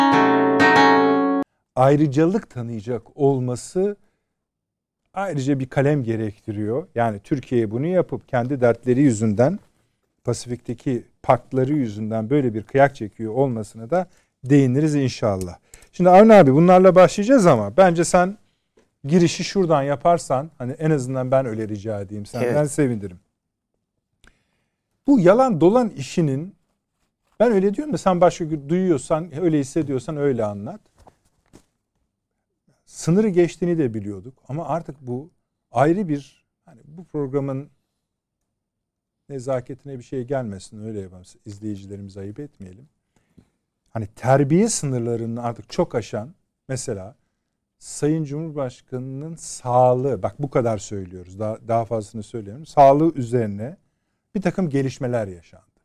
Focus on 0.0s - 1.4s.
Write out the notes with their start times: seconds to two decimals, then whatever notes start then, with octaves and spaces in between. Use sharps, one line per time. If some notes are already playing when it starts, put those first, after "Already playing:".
Already playing: C#4 D#4
0.12 C3 F#3 A3
0.59 C3 F#3 A3 D#4
0.76 C#4